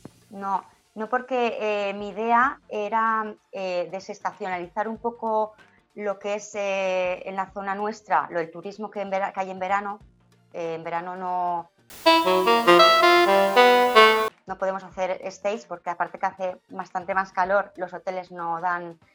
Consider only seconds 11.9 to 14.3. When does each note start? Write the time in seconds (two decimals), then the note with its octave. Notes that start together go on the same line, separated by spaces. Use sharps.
12.06 E4
12.26 F#3
12.46 A#3
12.67 F3
12.79 E5
13.02 F4
13.27 G3
13.56 B3
13.95 A3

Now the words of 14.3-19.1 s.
no podemos hacer stays porque aparte que hace bastante más calor, los hoteles no dan